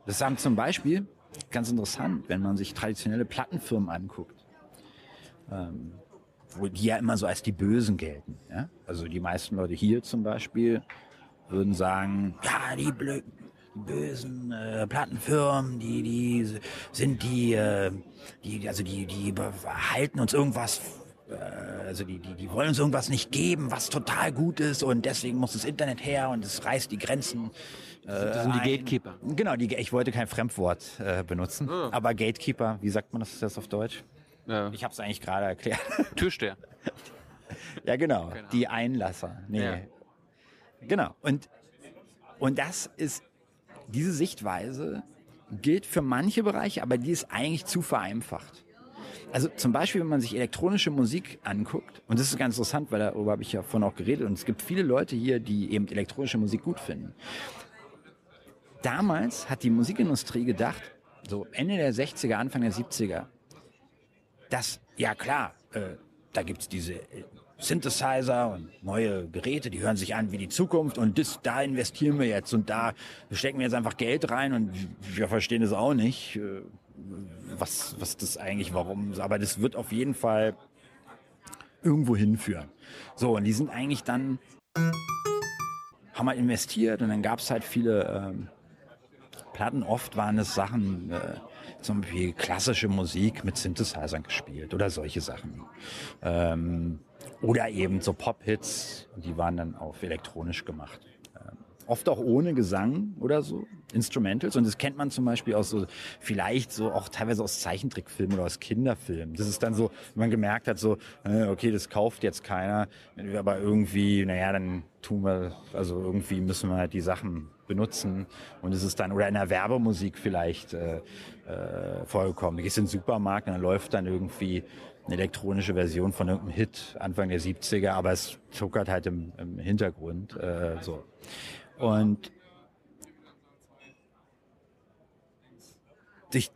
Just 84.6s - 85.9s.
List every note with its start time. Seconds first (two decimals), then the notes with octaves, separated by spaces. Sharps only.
84.76 E3
84.93 C#6
85.09 D6
85.25 G#4
85.42 A5
85.60 D6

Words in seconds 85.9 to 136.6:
haben halt investiert und dann gab's halt viele ähm, Platten. Oft waren es Sachen, äh, zum Beispiel klassische Musik mit Synthesizern gespielt oder solche Sachen. Ähm, oder eben so Pop-Hits, die waren dann auf elektronisch gemacht. Ähm, oft auch ohne Gesang oder so, Instrumentals. Und das kennt man zum Beispiel aus so, vielleicht so auch teilweise aus Zeichentrickfilmen oder aus Kinderfilmen. Das ist dann so, wenn man gemerkt hat, so, äh, okay, das kauft jetzt keiner, aber irgendwie, naja, dann tun wir, also irgendwie müssen wir halt die Sachen benutzen und es ist dann, oder in der Werbemusik vielleicht äh, äh, vorgekommen. Du gehst in den Supermarkt und dann läuft dann irgendwie eine elektronische Version von irgendeinem Hit Anfang der 70er, aber es zuckert halt im, im Hintergrund. Äh, so. Und ich,